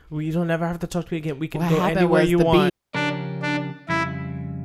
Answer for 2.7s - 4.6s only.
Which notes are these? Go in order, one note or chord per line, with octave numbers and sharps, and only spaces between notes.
C#3 F3 C#4 D4 G4 A#4
D4
F2 C#3 G3 E4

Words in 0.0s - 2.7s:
You don't ever have to talk to me again. We can What go happened anywhere was you the want.